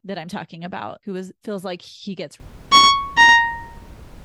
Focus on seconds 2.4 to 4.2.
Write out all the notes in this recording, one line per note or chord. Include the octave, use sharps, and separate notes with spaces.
C#6
A#5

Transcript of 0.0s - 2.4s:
that I'm talking about who is feels like he gets